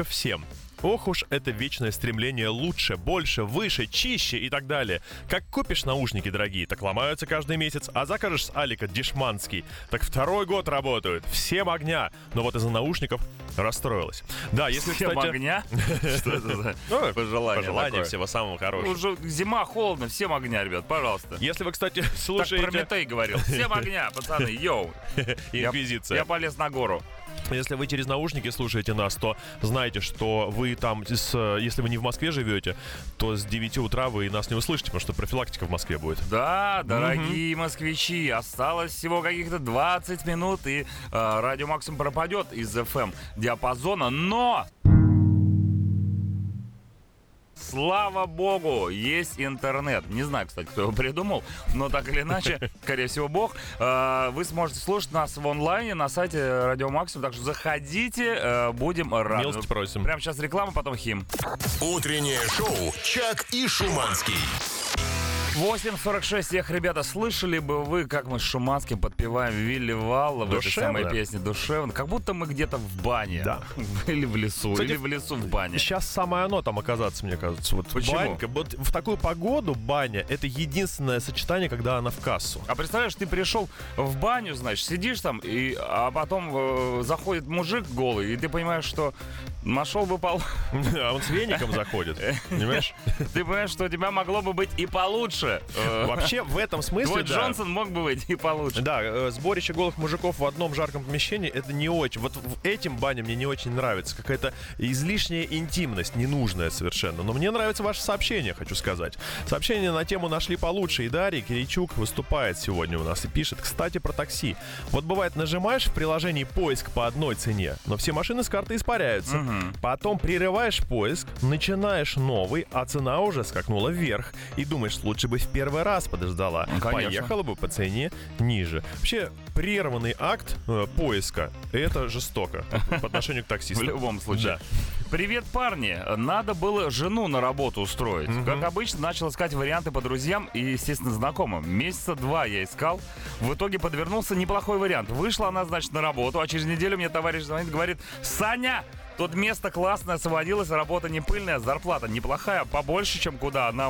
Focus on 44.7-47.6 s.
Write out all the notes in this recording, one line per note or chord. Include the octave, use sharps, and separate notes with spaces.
G2 A#2 D#3